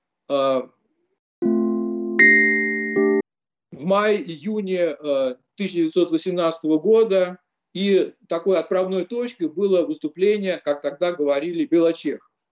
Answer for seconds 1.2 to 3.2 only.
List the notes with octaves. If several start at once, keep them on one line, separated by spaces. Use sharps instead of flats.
A3 C4 F4
A3 D4 G4 A#6 C7
A3 D4 G4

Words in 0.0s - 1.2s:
а,